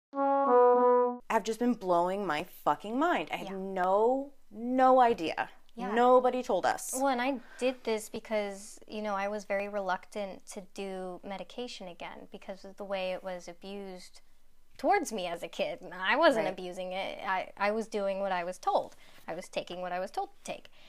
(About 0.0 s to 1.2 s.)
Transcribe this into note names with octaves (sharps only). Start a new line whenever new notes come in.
C#4
B3
B3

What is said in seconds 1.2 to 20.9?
have just been blowing my fucking mind. I had no, no idea. Yeah. Nobody told us. Well, and I did this because, you know, I was very reluctant to do medication again because of the way it was abused towards me as a kid. And I wasn't Right. abusing it. I, I was doing what I was told. I was taking what I was told to take.